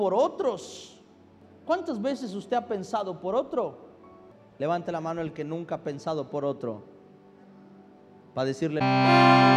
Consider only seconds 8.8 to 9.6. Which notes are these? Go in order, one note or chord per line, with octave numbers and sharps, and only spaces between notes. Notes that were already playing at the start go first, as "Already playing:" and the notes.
Already playing: C3 G3
F4